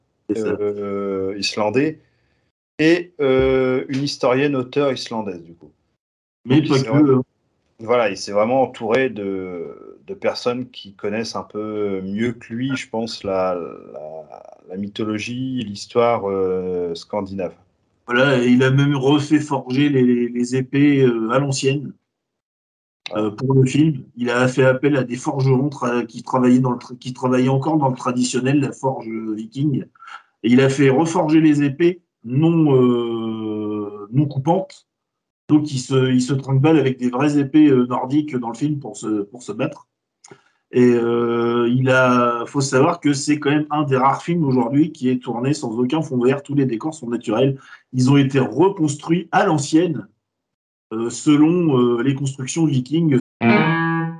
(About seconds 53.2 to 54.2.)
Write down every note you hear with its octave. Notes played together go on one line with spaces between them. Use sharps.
A#2
G#3
D#3
E3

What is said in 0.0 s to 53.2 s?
euh, islandais et euh, une historienne auteure islandaise du coup. Mais donc, pas que. hein. Voilà, il s'est vraiment entouré de, de personnes qui connaissent un peu mieux que lui, je pense, la, la, la mythologie et l'histoire euh, scandinave. Voilà, et il a même refait forger les, les épées euh, à l'ancienne euh, pour le film. Il a fait appel à des forgerons tra- qui, travaillaient dans le tra- qui travaillaient encore dans le traditionnel, la forge viking. Et il a fait reforger les épées non, euh, non coupantes. Donc il se, il se avec des vraies épées euh, nordiques dans le film pour se, pour se battre. Et euh, il a, faut savoir que c'est quand même un des rares films aujourd'hui qui est tourné sans aucun fond vert. Tous les décors sont naturels. Ils ont été reconstruits à l'ancienne, euh, selon les constructions vikings.